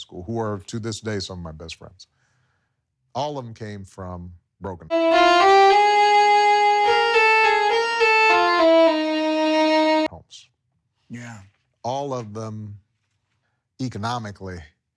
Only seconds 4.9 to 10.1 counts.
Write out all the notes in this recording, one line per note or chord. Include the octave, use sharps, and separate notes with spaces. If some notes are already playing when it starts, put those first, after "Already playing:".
Already playing: E4
F4
G4
G#4
A#4
A4
G#4
A#4
A4
F4
E4
D#4